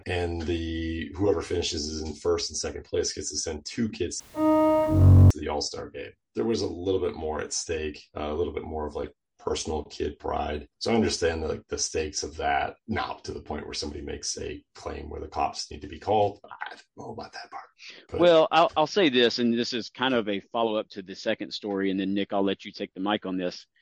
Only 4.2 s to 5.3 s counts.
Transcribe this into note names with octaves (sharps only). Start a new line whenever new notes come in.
D#4
F#1